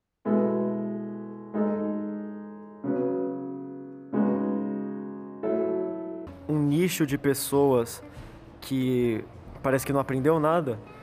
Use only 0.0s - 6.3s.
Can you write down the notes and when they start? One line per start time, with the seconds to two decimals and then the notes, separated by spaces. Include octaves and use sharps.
0.25 B2 G#3 B3 E4 A4
1.54 G#3 D#4 A4
2.84 C#3 F#3 B3
4.13 C#3 G#3 B3 D#4 F#4
5.43 F#3 A3 E4 A4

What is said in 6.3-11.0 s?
um nicho de pessoas que parece que não aprendeu nada